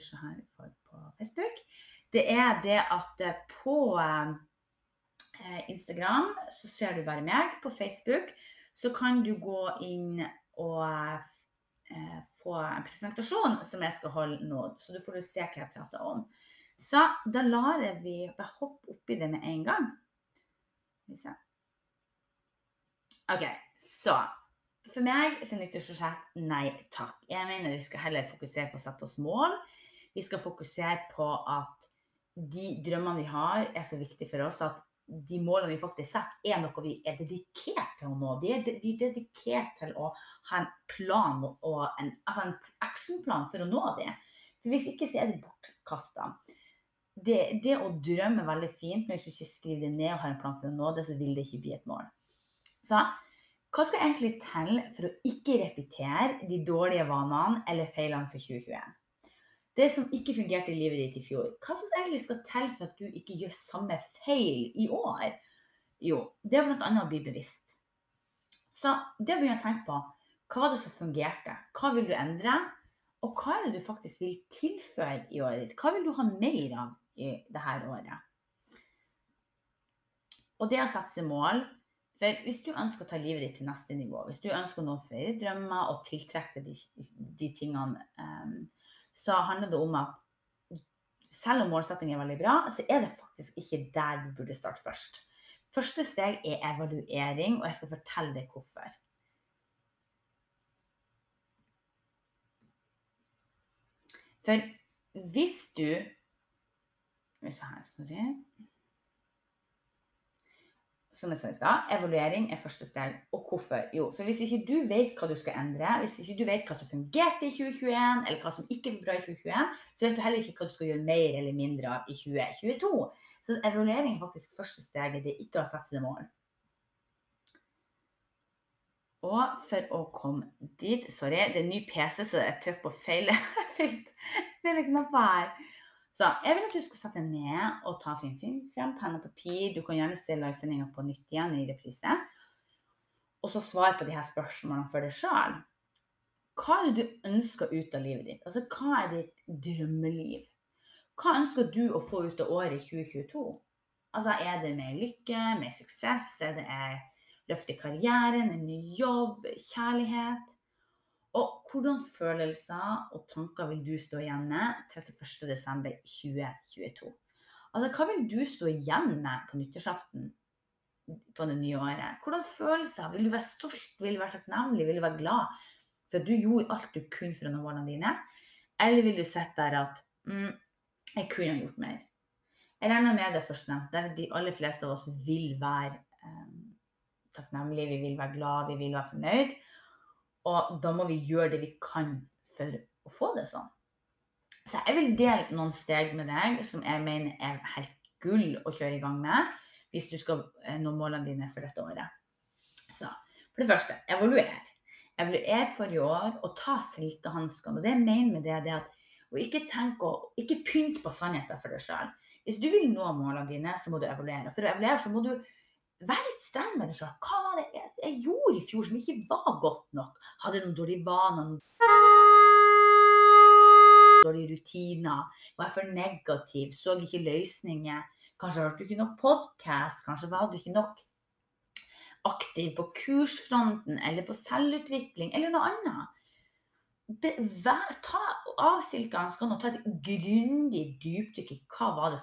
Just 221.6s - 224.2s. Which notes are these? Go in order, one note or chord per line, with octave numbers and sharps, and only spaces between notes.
A#4
G#4